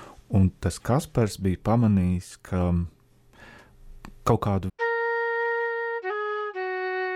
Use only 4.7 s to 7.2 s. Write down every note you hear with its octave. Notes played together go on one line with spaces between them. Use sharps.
A#4
F#4
G#4
F#4